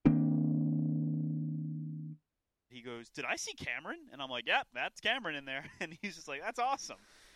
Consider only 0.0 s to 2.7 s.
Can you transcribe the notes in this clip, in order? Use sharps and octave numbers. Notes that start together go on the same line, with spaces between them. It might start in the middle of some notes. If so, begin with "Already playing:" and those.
D#3 A#3 C4 D4